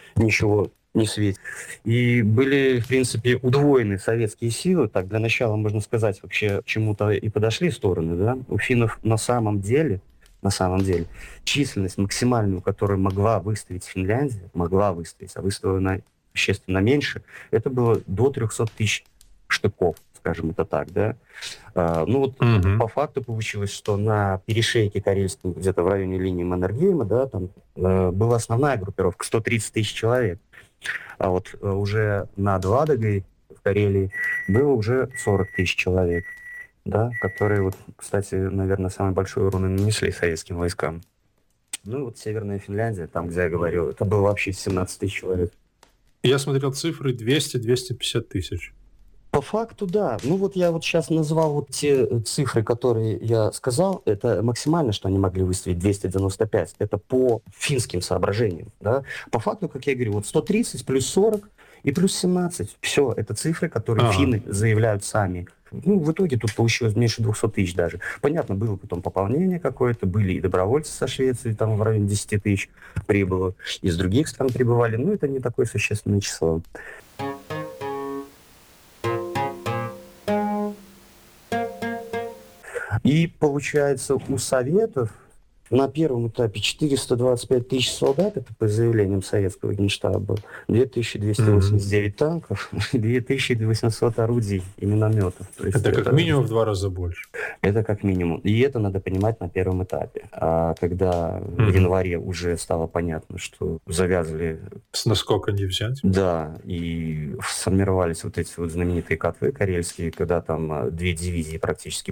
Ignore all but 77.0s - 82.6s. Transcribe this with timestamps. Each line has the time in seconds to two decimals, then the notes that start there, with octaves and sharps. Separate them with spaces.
77.19 C#3
77.50 D#3
77.81 C#3
79.04 A#2
79.35 C#3
79.66 A#2
80.28 G#3
81.52 A#3
81.82 A#3
82.13 A#3